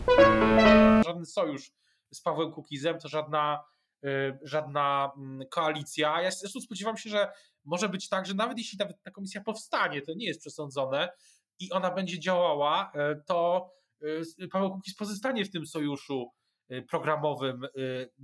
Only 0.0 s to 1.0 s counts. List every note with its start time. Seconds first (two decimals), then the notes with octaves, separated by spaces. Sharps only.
0.08 B4
0.18 A2 C#5
0.41 A3
0.57 E5
0.65 A3 D#5